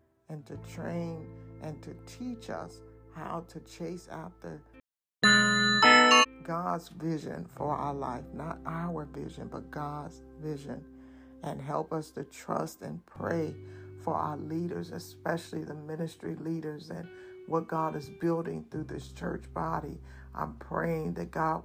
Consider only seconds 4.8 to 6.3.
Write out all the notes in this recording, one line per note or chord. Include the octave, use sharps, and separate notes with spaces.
B1 G#3 A6
B3 D#4 A4 E6
C#6 F7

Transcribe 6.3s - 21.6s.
God's vision for our life, not our vision, but God's vision, and help us to trust and pray for our leaders, especially the ministry leaders and what God is building through this church body. I'm praying that God